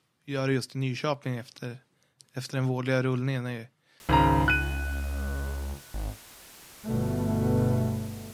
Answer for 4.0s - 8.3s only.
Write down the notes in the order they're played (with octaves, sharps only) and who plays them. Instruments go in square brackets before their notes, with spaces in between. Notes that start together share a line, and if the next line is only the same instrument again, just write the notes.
[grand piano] G#1 C#3 A#5 [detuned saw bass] C#2
[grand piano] F#6 D#7
[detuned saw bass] G#1
[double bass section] G1 B2 A3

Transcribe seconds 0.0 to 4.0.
gör det just i Nyköping efter, efter den vårdliga rullningen är ju